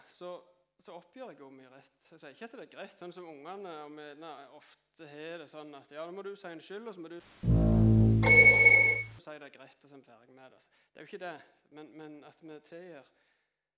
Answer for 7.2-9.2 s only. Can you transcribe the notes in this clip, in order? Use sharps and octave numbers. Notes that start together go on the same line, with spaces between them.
A1
C#7